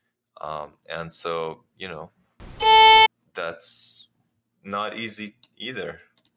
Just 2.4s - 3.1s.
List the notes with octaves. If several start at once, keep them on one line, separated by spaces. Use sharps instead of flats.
A4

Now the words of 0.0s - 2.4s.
Um, and so, you know,